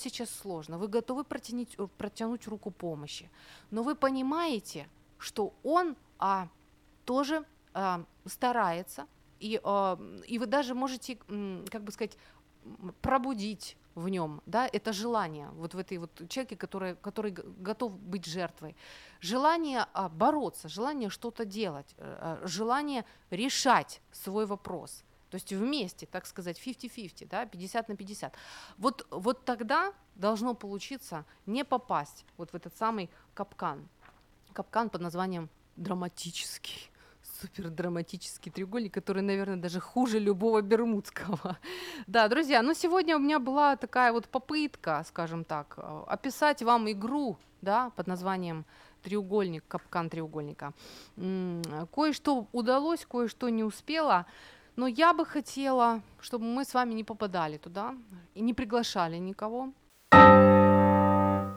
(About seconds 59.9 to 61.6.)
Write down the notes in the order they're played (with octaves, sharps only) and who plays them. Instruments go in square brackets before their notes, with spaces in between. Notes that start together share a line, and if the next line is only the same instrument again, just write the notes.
[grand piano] G2 C5 A5 D#6 E6 A#6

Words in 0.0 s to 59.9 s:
сейчас сложно. Вы готовы протянуть, э, протянуть руку помощи. Но вы понимаете, что он а, тоже а, старается, и, а, и вы даже можете, как бы сказать, пробудить в нем, да, это желание, вот в этой вот человеке, который, который готов быть жертвой. Желание а, бороться, желание что-то делать, а, желание решать свой вопрос. То есть вместе, так сказать, 50-50, да, 50 на 50. Вот, вот тогда должно получиться не попасть вот в этот самый капкан. Капкан под названием драматический супер драматический треугольник, который, наверное, даже хуже любого бермудского. да, друзья, ну сегодня у меня была такая вот попытка, скажем так, э, описать вам игру, да, под названием треугольник, капкан треугольника. Кое-что удалось, кое-что не успела. Но я бы хотела, чтобы мы с вами не попадали туда и не приглашали никого